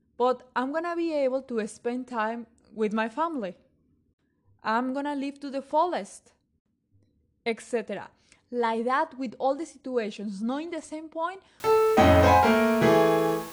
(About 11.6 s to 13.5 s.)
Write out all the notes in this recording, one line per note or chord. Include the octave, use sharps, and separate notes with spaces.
A4
F2 A2 C#4 D#5 G5
C5 F#5 G#5 B5
A3 A#3 A#4
E3 A3 G#4